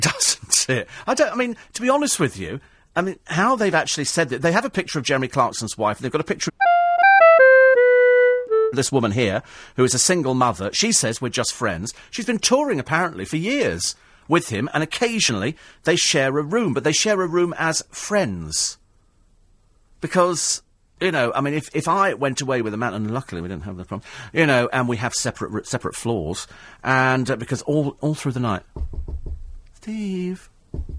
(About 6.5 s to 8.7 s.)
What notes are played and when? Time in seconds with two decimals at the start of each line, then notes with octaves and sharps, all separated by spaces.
6.61 G5
6.65 F5
6.98 F5
7.03 G5
7.21 E5
7.39 C5
7.76 B4
8.51 A4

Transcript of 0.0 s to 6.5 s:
doesn't it? I don't. I mean, to be honest with you, I mean, how they've actually said that they have a picture of Jeremy Clarkson's wife. And they've got a picture